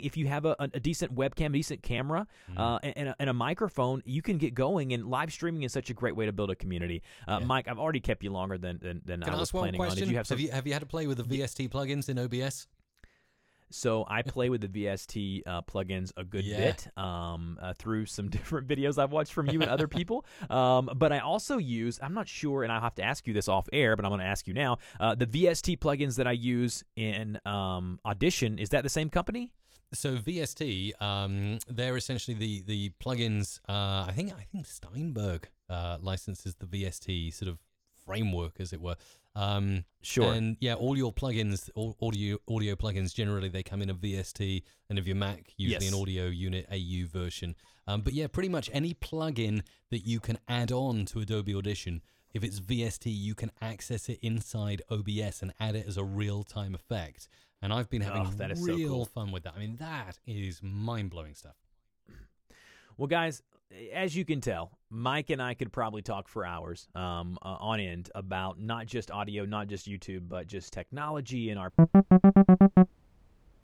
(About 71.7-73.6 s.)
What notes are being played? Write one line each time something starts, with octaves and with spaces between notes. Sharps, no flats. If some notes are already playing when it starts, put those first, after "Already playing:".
E3
G3
F#3
G3
G3
F#3
G3
F#3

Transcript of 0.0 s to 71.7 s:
If you have a, a decent webcam, decent camera, mm-hmm. uh, and, a, and, a, microphone, you can get going. And live streaming is such a great way to build a community. Uh, yeah. Mike, I've already kept you longer than than, than I, was planning on. Did you have, some... have you have you had to play with the VST plugins in OBS? So I play with the VST uh, plugins a good yeah. bit um, uh, through some different videos I've watched from you and other people. Um, but I also use, I'm not sure, and I'll have to ask you this off air, but I'm going to ask you now. Uh, the VST plugins that I use in um, Audition, is that the same company? So VST, um, they're essentially the the plugins. Uh, I think I think Steinberg uh, licenses the VST sort of framework, as it were. Um, sure. And yeah, all your plugins, all audio audio plugins, generally they come in a VST, and if your Mac, usually yes. an audio unit AU version. Um, but yeah, pretty much any plugin that you can add on to Adobe Audition. If it's VST, you can access it inside OBS and add it as a real time effect. And I've been having oh, real so cool. fun with that. I mean, that is mind blowing stuff. Well, guys, as you can tell, Mike and I could probably talk for hours um, uh, on end about not just audio, not just YouTube, but just technology and our